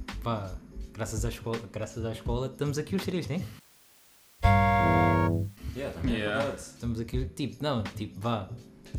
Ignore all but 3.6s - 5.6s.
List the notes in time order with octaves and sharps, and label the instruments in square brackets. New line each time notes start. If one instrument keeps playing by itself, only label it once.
[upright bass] A#1 G2 [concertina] A#4 C#5 [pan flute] F5
[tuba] E2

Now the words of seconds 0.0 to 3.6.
pá, graças à escola, graças à escola estamos aqui os três, né?